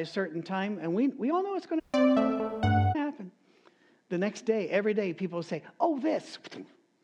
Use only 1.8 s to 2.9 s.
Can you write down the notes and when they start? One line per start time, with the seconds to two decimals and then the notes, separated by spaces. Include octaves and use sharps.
1.94 C4 D5
2.17 A3 E5
2.40 A3
2.63 G2 F#5